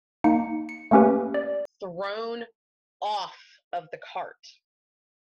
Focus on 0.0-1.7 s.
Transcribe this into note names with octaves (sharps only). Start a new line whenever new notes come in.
A#3 D#4 C#7
C#7
A3 A#3 C#4 G4 B4
D5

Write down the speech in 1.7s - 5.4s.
thrown off of the cart.